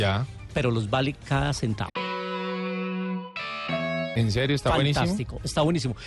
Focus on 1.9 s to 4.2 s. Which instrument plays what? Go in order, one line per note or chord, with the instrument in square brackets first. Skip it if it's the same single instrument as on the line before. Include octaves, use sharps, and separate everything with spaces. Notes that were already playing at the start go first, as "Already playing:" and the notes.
[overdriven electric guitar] F#3 [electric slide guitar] B4
[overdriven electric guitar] D5 E5
[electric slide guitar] E2 E5 [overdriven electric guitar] C#5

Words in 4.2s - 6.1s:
¿En serio? ¿Está buenísimo? Fantástico, está buenísimo.